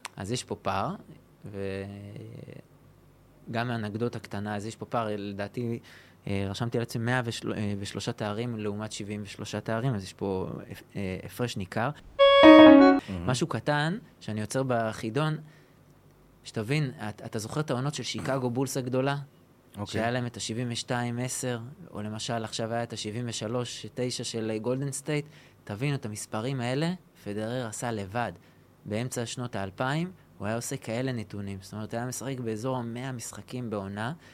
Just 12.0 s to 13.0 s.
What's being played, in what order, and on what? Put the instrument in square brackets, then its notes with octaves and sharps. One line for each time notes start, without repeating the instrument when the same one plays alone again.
[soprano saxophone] C#5
[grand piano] D#4
D#4
C#4
[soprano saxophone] F#4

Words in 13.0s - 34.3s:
מהמם. משהו קטן, שאני עוצר בחידון, שתבין, את- אתה זוכר את העונות של שיקגו בולס הגדולה? אוקיי. שהיה להם את ה-72-10, או למשל עכשיו היה את ה-73-9 של אה, גולדן סטייט. תבינו את המספרים האלה, פדרר עשה לבד. באמצע שנות האלפיים, הוא היה עושה כאלה נתונים. זאת אומרת, הוא היה משחק באזור ה-100 משחקים בעונה,